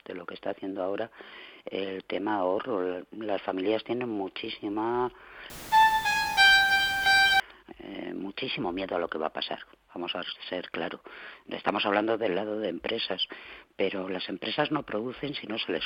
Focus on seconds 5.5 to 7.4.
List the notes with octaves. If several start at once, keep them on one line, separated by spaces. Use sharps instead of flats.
A5
G#5
G5
G5
G5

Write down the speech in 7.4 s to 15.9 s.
eh, muchísimo miedo a lo que va a pasar. Vamos a ser claro. Estamos hablando del lado de empresas, pero las empresas no producen si no se les